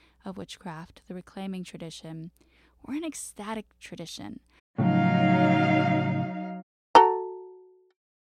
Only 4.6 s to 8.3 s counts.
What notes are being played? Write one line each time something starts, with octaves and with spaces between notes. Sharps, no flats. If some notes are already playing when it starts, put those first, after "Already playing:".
A2 C#3 F3 F#3 D#4 F5
F#4 A4 A#5